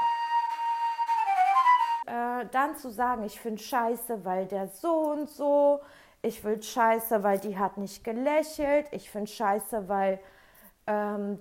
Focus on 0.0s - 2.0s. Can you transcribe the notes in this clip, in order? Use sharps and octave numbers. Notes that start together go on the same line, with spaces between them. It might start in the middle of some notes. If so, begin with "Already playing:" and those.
Already playing: A#5
A#5
A#5
A5
G5
F#5
G5
C6
B5
A#5